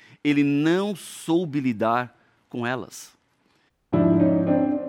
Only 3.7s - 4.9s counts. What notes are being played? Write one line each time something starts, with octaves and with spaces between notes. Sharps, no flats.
G#2 F3 D4 E4
C#4 D#4
C4 D4